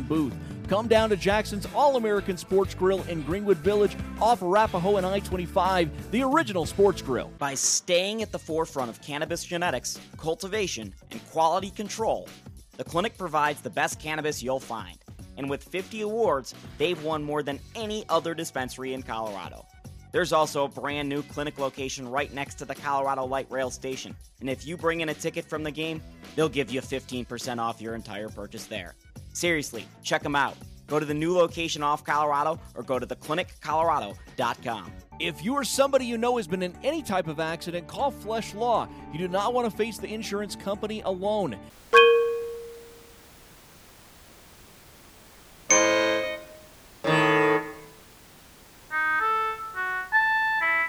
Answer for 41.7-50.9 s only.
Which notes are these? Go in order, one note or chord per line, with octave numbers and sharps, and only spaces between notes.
A#4 C#6 G6 G#6 D#7 G7
A2 C5 D#5 C#7
A2 D#3
D#4
A4
F#4
A5
E4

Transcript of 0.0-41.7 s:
booth. Come down to Jackson's All American Sports Grill in Greenwood Village off Arapahoe and I 25, the original sports grill. By staying at the forefront of cannabis genetics, cultivation, and quality control, the clinic provides the best cannabis you'll find. And with 50 awards, they've won more than any other dispensary in Colorado. There's also a brand new clinic location right next to the Colorado Light Rail station. And if you bring in a ticket from the game, they'll give you 15% off your entire purchase there. Seriously, check them out. Go to the new location off Colorado or go to thecliniccolorado.com. If you or somebody you know has been in any type of accident, call Flesh Law. You do not want to face the insurance company alone.